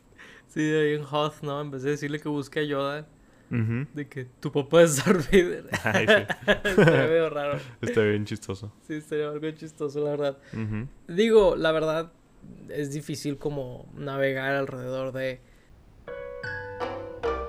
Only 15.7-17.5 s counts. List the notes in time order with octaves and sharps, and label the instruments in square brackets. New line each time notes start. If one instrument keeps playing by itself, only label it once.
[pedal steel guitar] B4 C#5
[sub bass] G2 [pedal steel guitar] B4 A5 [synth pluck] F#6 G#6
[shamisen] E3 F#3 C4
[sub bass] C2 [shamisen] E3 G3 D5 [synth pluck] A#4